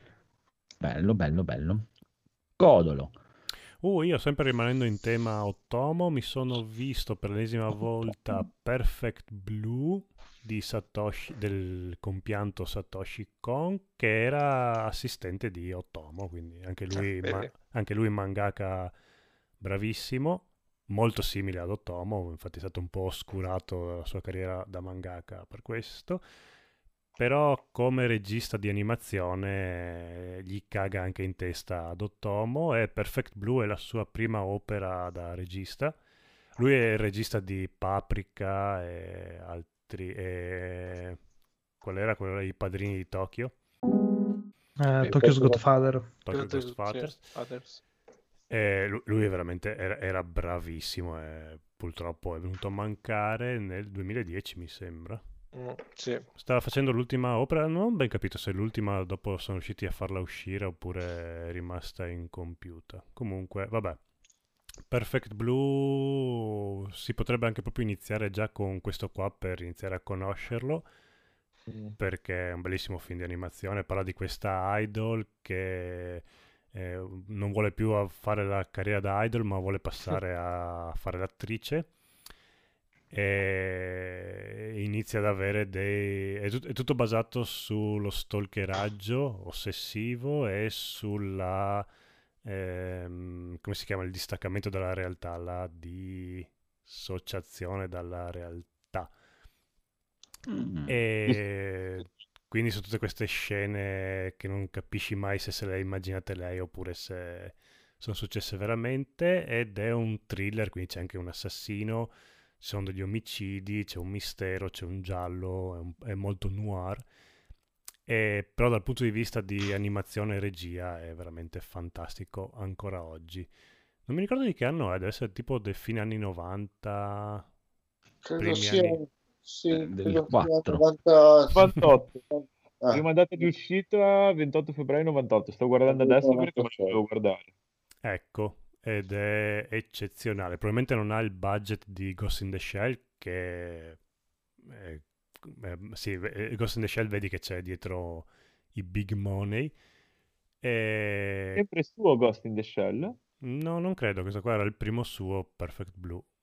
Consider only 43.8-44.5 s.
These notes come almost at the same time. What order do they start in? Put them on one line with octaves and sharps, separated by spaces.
B3 G3 G#3